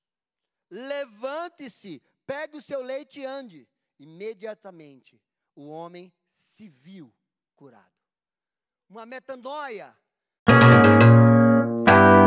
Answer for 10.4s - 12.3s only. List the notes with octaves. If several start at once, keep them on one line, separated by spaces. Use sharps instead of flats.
B2 A#3 C#4 G#4
B2
G#2
G#2
A#2
G2 B3 E4 G4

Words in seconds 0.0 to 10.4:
levante-se, pegue o seu leite e ande. Imediatamente o homem se viu curado. Uma metanoia.